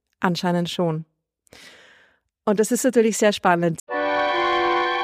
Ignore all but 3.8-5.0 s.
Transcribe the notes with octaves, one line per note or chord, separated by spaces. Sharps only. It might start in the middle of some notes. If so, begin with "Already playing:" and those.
D4 F#4 B4 G5 A5 C#6
F4 C6